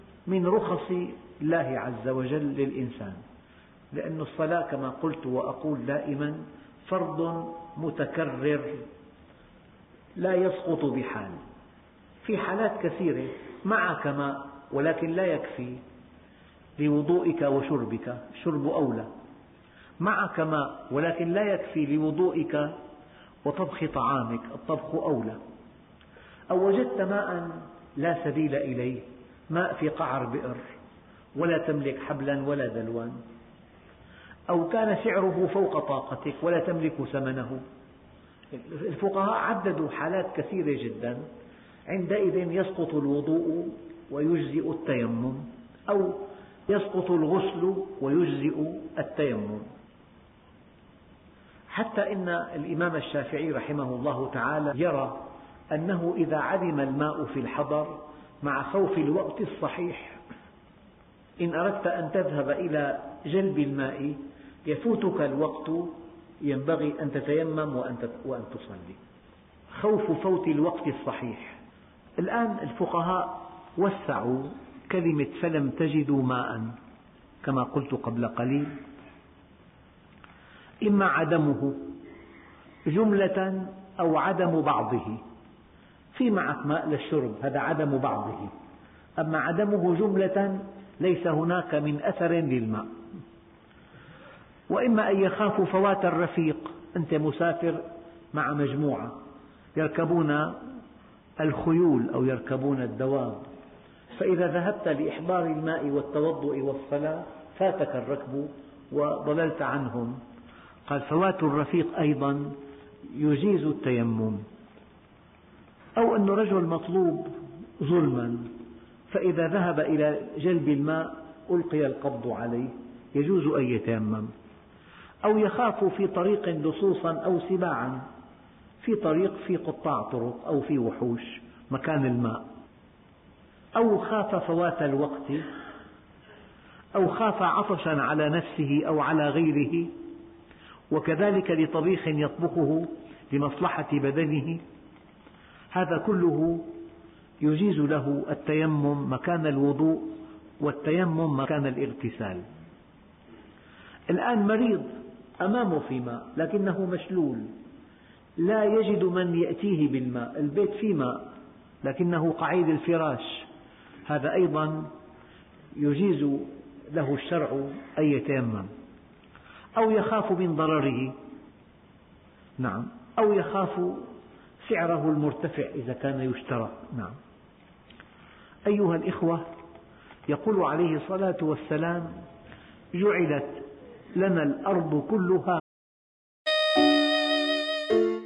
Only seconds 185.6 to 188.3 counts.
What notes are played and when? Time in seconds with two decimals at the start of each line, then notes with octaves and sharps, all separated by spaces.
186.47 D#5
186.76 D4 F#4
187.90 A3 F4